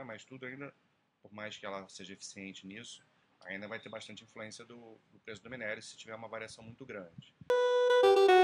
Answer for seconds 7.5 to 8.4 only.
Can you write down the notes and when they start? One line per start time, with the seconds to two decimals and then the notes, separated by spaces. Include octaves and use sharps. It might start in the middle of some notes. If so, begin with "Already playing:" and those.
Already playing: B4
7.90 B4
8.03 G4
8.16 G4
8.29 F#4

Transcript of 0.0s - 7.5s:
Mas tudo ainda, por mais que ela seja eficiente nisso, ainda vai ter bastante influência do, do preço do minério se tiver uma variação muito grande.